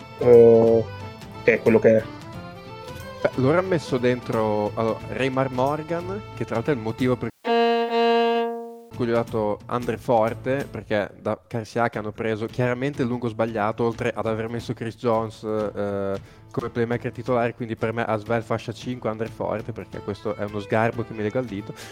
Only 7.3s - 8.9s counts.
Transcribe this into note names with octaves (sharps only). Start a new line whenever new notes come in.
A#3
A#3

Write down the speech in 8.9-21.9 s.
cui gli ho dato Andre Forte, perché da Karsiak hanno preso chiaramente il lungo sbagliato, oltre ad aver messo Chris Jones eh, come playmaker titolare, quindi per me Asvel fascia 5, Andre Forte, perché questo è uno sgarbo che mi lega al dito.